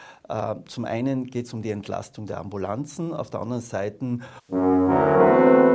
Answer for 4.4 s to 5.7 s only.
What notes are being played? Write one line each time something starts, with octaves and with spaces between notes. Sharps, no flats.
F#2
D2 E3 F#3 A#4
E2 A3 C4 F#4 B4